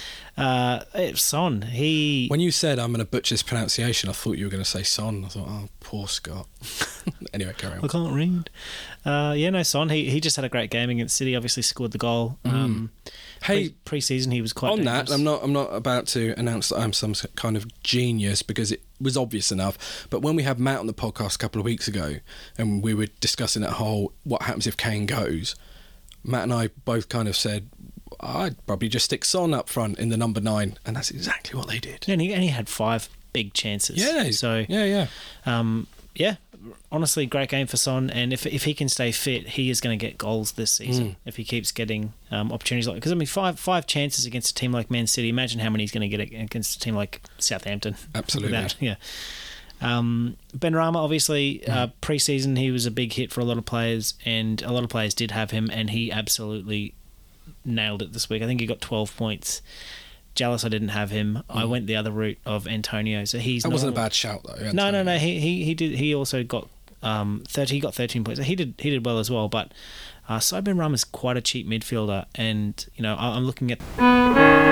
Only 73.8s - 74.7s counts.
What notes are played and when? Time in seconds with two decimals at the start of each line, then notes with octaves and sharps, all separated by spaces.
73.99 B3 B4
74.34 D#3 C#4